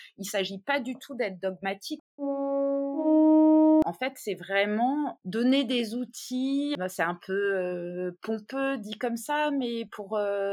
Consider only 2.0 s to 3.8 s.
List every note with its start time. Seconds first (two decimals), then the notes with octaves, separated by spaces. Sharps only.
2.20 C#4
2.96 D#4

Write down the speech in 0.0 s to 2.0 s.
Il s'agit pas du tout d'être dogmatique.